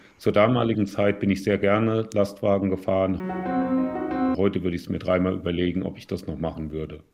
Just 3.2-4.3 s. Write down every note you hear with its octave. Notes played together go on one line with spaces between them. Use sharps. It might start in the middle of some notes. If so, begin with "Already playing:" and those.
Already playing: F#3
F#4
C4
C4
D#4
F#4
C4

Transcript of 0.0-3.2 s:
Zur damaligen Zeit bin ich sehr gerne Lastwagen gefahren.